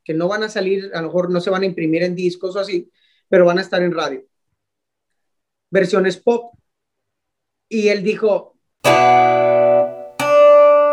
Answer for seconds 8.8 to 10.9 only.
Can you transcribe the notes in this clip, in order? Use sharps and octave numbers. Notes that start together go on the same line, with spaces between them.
B2 B3 D4 E4
D4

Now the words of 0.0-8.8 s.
que no van a salir, a lo mejor no se van a imprimir en discos o así, pero van a estar en radio. Versiones pop. Y él dijo,